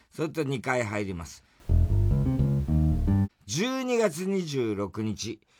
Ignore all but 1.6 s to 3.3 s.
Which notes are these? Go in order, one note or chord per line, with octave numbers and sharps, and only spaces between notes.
E1
G1
C#2
C3
C#2
D#2
D1
G2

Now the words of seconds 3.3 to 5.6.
12月26日、